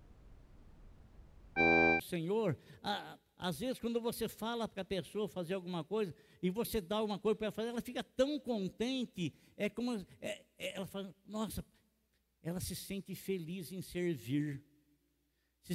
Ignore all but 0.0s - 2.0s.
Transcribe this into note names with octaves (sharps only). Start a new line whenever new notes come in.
E2 G5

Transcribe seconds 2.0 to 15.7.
Senhor, a, às vezes, quando você fala para a pessoa fazer alguma coisa e você dá uma coisa para ela fazer, ela fica tão contente, é como é, é, ela fala, nossa, ela se sente feliz em servir. Se